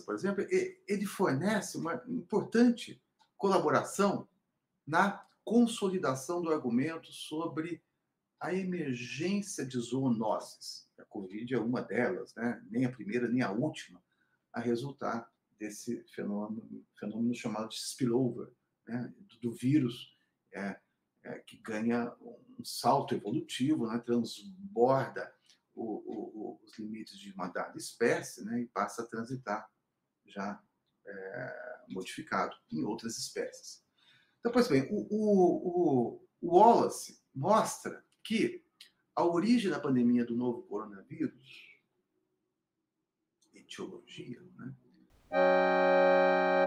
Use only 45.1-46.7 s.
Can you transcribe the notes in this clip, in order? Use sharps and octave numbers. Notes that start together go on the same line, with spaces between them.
F#3 C#4 D#5 G5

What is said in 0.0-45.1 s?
por exemplo, ele fornece uma importante colaboração na consolidação do argumento sobre a emergência de zoonoses. A Covid é uma delas, né? nem a primeira, nem a última, a resultar desse fenômeno, fenômeno chamado de spillover, né? do, do vírus é, é, que ganha um salto evolutivo, né? transborda o, o, os limites de uma dada espécie né, e passa a transitar já é, modificado em outras espécies. Então, pois bem, o, o, o Wallace mostra que a origem da pandemia do novo coronavírus, etiologia, né,